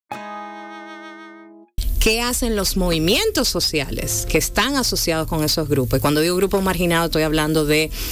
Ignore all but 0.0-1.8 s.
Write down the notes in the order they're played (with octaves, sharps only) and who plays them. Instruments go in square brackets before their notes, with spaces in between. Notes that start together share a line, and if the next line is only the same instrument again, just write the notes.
[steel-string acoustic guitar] G#3 E4 D#5 [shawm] D#4 [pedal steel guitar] G#5 D#6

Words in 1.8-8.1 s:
¿qué hacen los movimientos sociales que están asociados con esos grupos? Y cuando digo grupos marginados, estoy hablando de